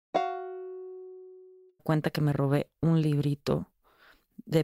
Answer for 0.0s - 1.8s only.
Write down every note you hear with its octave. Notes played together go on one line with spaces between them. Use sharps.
F#4 F5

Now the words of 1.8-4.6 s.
cuenta que me robé un librito de